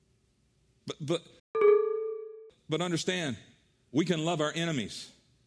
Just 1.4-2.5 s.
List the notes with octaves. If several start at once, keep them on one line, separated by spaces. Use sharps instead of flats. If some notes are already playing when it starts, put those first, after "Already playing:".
A4
G#4
A4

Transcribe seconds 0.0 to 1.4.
But, but,